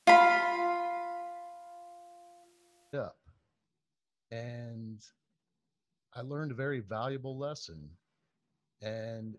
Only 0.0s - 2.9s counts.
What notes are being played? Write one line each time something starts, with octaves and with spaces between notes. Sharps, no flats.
F4 B5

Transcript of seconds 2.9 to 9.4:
up. And I learned a very valuable lesson and